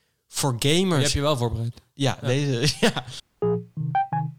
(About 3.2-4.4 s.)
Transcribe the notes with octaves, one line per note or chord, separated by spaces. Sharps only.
A#2 F3 G#4
C3 D#3
G5
C3 D#3 G#5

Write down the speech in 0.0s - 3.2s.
Voor gamers... Die heb je wel voorbereid. Ja, Deze, ja,